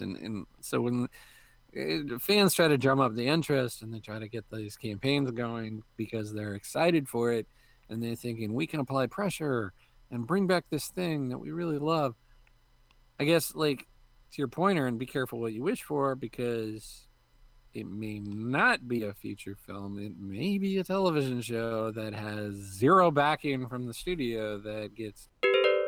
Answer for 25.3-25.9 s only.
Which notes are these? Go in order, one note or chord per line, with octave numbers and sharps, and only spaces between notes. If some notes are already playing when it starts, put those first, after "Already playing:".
G4 B4
A4 C5
B4 D5